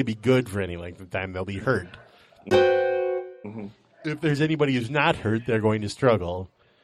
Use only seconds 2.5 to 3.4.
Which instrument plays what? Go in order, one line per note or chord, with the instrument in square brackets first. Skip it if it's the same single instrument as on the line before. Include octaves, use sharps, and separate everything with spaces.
[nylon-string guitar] F#4 B4 C5 G5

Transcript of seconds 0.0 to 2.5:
be good for any length of time, they'll be hurt.